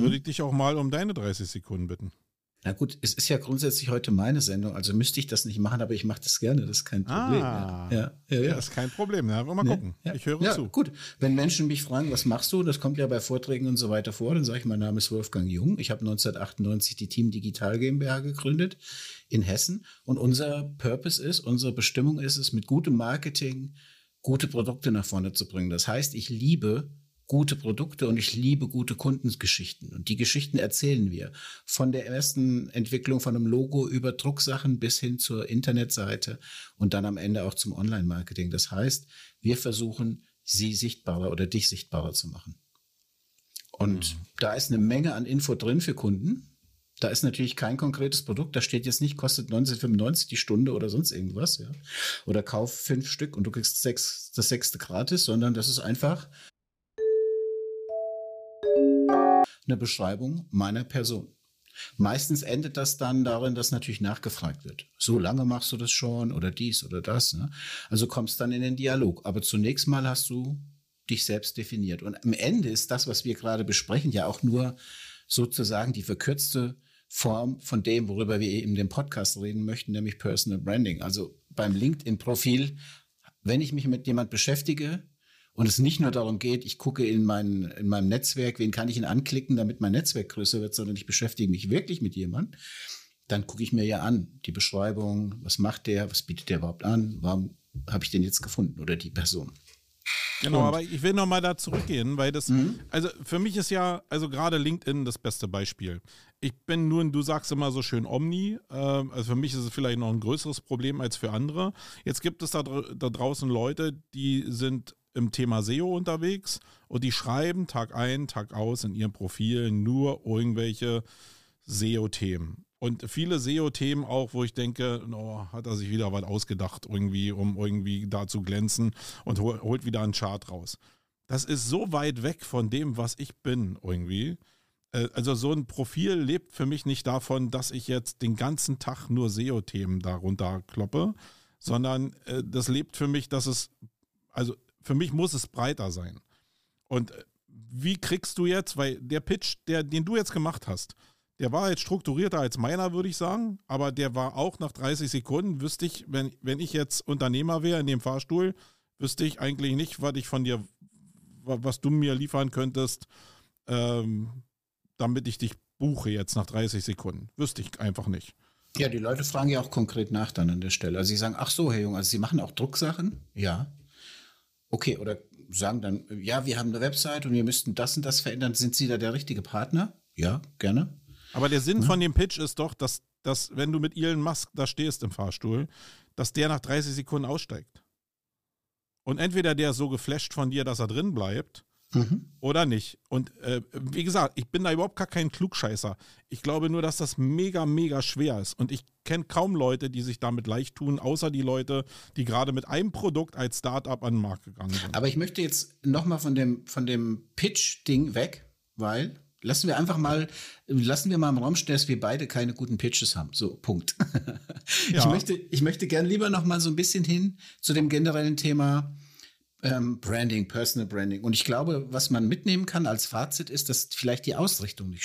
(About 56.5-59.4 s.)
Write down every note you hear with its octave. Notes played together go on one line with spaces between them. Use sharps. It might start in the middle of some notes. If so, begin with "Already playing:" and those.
A4
E5
G#4 D5
C#4
F#3 G4 C#5 F5 D6